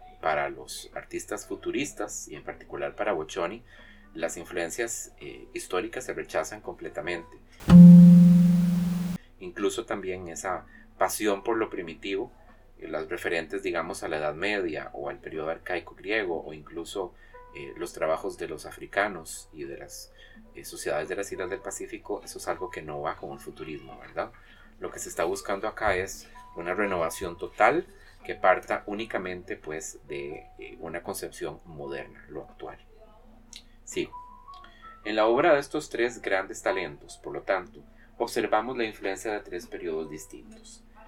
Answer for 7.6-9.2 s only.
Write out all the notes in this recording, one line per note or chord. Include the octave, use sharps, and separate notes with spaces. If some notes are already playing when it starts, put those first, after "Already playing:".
F3 G3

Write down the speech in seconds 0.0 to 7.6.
para los artistas futuristas y en particular para Boccioni, las influencias eh, históricas se rechazan completamente.